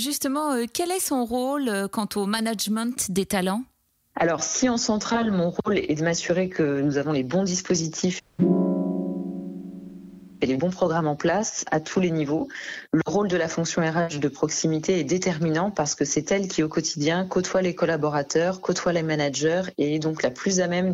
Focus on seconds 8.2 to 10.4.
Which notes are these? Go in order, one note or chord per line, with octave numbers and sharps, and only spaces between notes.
F3 F#3 G#3 C#4 E4 F4